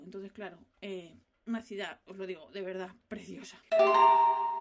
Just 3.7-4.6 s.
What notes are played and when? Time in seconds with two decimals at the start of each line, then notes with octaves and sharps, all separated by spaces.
3.72 E5
3.79 G4
3.87 C6
3.94 A#5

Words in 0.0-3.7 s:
Entonces, claro, eh, una ciudad, os lo digo, de verdad, preciosa.